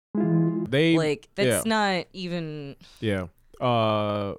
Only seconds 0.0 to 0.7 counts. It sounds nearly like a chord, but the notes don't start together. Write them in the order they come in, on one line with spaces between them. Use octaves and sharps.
G#3 E4 F4 E3